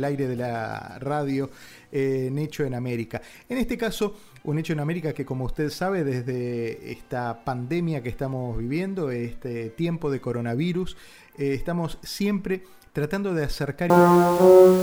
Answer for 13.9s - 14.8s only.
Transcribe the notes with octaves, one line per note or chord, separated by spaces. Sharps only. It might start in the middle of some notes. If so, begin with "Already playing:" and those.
Already playing: F3
F#3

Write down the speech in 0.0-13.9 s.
aire de la radio eh, en Hecho en América. En este caso, un Hecho en América que como usted sabe, desde esta pandemia que estamos viviendo, este tiempo de coronavirus, eh, estamos siempre tratando de acercar